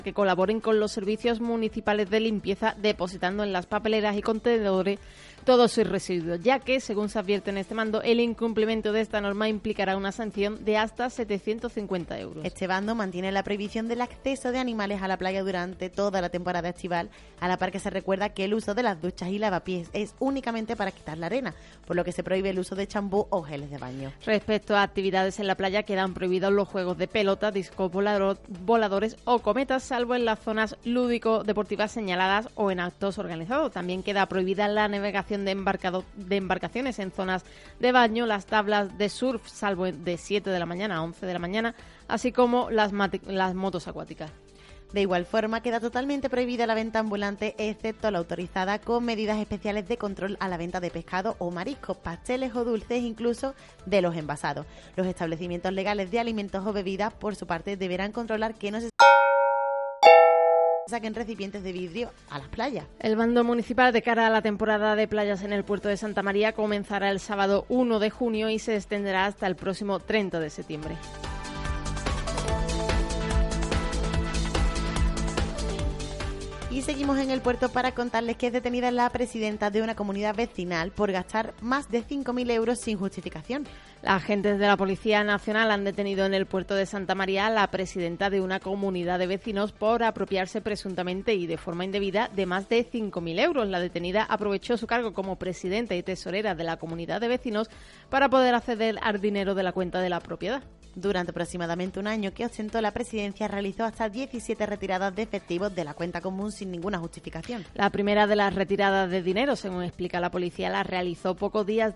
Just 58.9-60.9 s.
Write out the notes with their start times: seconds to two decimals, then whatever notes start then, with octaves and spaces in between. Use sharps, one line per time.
58.99 C#5 G#5 A#5 F6
60.03 B4 E5 G5 G#5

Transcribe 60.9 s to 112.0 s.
saquen recipientes de vidrio a las playas. El bando municipal de cara a la temporada de playas en el puerto de Santa María comenzará el sábado 1 de junio y se extenderá hasta el próximo 30 de septiembre. Y seguimos en el puerto para contarles que es detenida la presidenta de una comunidad vecinal por gastar más de 5.000 euros sin justificación. Agentes de la Policía Nacional han detenido en el puerto de Santa María a la presidenta de una comunidad de vecinos por apropiarse presuntamente y de forma indebida de más de 5.000 euros. La detenida aprovechó su cargo como presidenta y tesorera de la comunidad de vecinos para poder acceder al dinero de la cuenta de la propiedad. Durante aproximadamente un año que ostentó la presidencia, realizó hasta 17 retiradas de efectivos de la cuenta común sin ninguna justificación. La primera de las retiradas de dinero, según explica la policía, la realizó pocos días